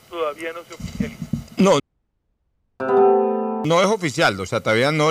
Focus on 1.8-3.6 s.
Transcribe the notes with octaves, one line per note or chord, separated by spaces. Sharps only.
C3
B3
A3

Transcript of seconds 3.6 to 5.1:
no es oficial, o sea, todavía no